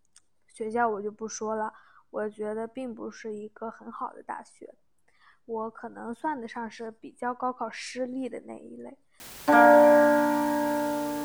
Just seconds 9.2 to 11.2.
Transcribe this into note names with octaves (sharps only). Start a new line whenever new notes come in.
D3 A#3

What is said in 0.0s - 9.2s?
学校我就不说了，我觉得并不是一个很好的大学，我可能算得上是比较高考失利的那一类。